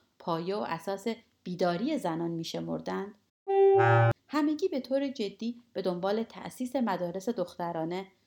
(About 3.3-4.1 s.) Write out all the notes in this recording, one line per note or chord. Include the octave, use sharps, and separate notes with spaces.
G4
A#2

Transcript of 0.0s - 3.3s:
پایه و اساس بیداری زنان میشمردند